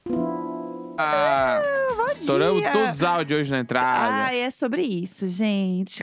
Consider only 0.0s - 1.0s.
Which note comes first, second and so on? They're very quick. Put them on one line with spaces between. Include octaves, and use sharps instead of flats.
F4 B3 E4 F3 D4